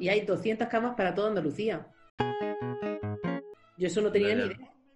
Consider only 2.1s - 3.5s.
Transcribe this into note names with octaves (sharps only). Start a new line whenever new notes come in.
B2 G#4
G#3 D#4
B2
G#3 D#4
G#2
F3 A#3 C#4